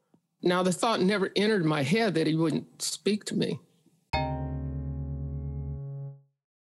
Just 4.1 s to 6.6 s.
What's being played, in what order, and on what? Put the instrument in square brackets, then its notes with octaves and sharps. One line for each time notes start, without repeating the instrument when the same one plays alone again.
[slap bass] D2 C4 [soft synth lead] C#3 [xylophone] D#5 G5 A#5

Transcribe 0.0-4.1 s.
Now, the thought never entered my head that he wouldn't speak to me